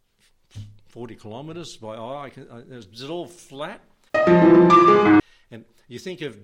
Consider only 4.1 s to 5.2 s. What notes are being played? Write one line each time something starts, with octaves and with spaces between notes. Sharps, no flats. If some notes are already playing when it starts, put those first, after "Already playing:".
D#5
F3
E3
F3
D6
G#3
G#2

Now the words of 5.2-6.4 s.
And you think of